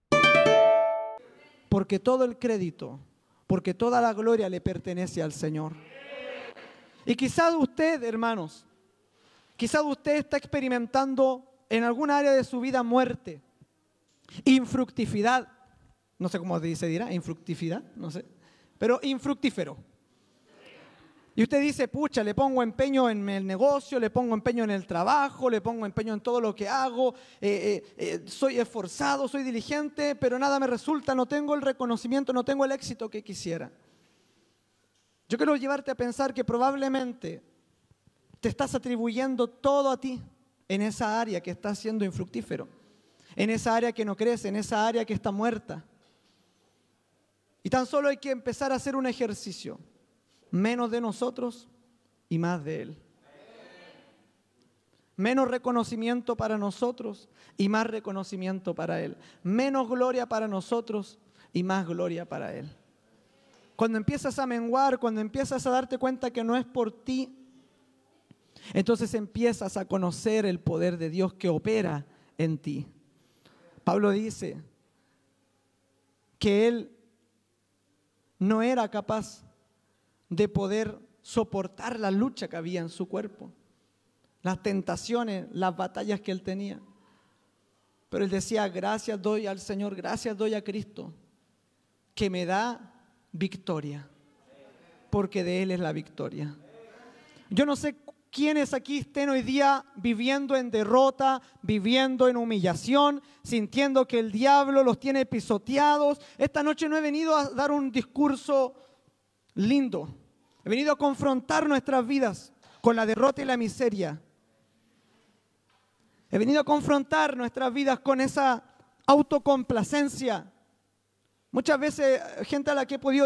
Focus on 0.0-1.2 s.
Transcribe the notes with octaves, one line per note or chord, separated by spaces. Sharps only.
D5
G5
E5
A4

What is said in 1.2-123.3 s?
Porque todo el crédito, porque toda la gloria le pertenece al Señor. Y quizás usted, hermanos, quizás usted está experimentando en alguna área de su vida muerte. Infructividad. No sé cómo se dirá, infructividad, no sé. Pero infructífero. Y usted dice, pucha, le pongo empeño en el negocio, le pongo empeño en el trabajo, le pongo empeño en todo lo que hago, eh, eh, eh, soy esforzado, soy diligente, pero nada me resulta, no tengo el reconocimiento, no tengo el éxito que quisiera. Yo quiero llevarte a pensar que probablemente te estás atribuyendo todo a ti en esa área que está siendo infructífero en esa área que no crece, en esa área que está muerta. Y tan solo hay que empezar a hacer un ejercicio, menos de nosotros y más de Él. Menos reconocimiento para nosotros y más reconocimiento para Él. Menos gloria para nosotros y más gloria para Él. Cuando empiezas a menguar, cuando empiezas a darte cuenta que no es por ti, entonces empiezas a conocer el poder de Dios que opera en ti. Pablo dice que él no era capaz de poder soportar la lucha que había en su cuerpo, las tentaciones, las batallas que él tenía. Pero él decía, gracias doy al Señor, gracias doy a Cristo, que me da victoria, porque de Él es la victoria. Yo no sé quienes aquí estén hoy día viviendo en derrota, viviendo en humillación, sintiendo que el diablo los tiene pisoteados. Esta noche no he venido a dar un discurso lindo. He venido a confrontar nuestras vidas con la derrota y la miseria. He venido a confrontar nuestras vidas con esa autocomplacencia. Muchas veces gente a la que he podido